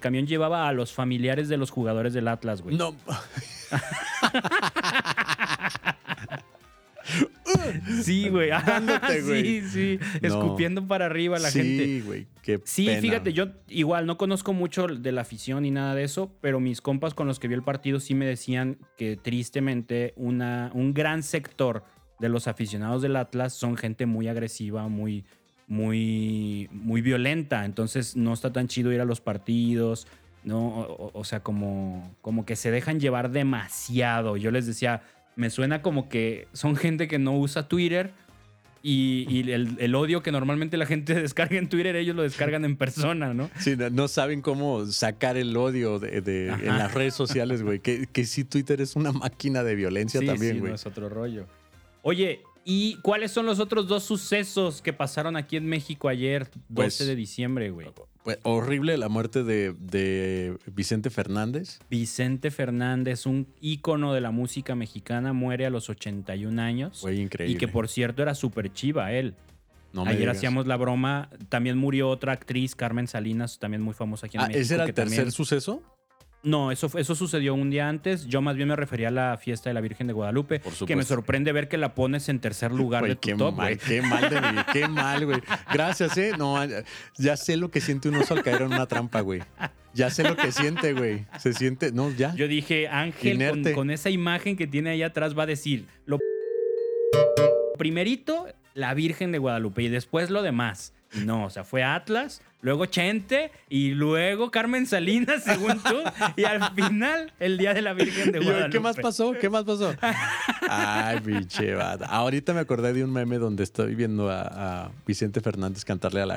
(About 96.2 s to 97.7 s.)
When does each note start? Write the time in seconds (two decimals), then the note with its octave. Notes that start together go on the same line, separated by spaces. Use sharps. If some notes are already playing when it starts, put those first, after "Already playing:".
Already playing: G4 A4
96.41 A#4
96.78 A#4
97.13 D3
97.37 D3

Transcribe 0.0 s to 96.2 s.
camión llevaba a los familiares de los jugadores del Atlas, güey. No. Sí, güey. Sí, sí. Escupiendo para arriba la gente. Sí, güey. Qué Sí, fíjate, yo igual no conozco mucho de la afición ni nada de eso, pero mis compas con los que vi el partido sí me decían que tristemente una, un gran sector de los aficionados del Atlas son gente muy agresiva, muy, muy, muy violenta. Entonces no está tan chido ir a los partidos. ¿no? O, sea, como, como que se dejan llevar demasiado. Yo les decía, me suena como que son gente que no usa Twitter y, el, odio que normalmente la gente descarga en Twitter, ellos lo descargan en persona, ¿no? Sí, no saben cómo sacar el odio de, en las redes sociales, güey. Que, que sí, Twitter es una máquina de violencia también, güey. Sí, es otro rollo. Oye, ¿Y cuáles son los otros dos sucesos que pasaron aquí en México ayer, 12 pues, de diciembre, güey? Pues, horrible la muerte de, Vicente Fernández. Vicente Fernández, un ícono de la música mexicana, muere a los 81 años. Fue increíble. Y que por cierto era súper chiva él. Ayer hacíamos la broma. También murió otra actriz, Carmen Salinas, también muy famosa aquí en México. Ah, ¿Ese era el tercer suceso? No, eso, eso sucedió un día antes. Yo más bien me refería a la fiesta de la Virgen de Guadalupe. Que me sorprende ver que la pones en tercer lugar de tu qué top, mal, Qué mal, de mí, qué mal, güey. Gracias, ¿eh? No, ya sé lo que siente un oso al caer en una trampa, güey. Ya sé lo que siente, güey. Se siente, no, ya. Yo dije, Ángel, con, con, esa imagen que tiene ahí atrás va a decir, lo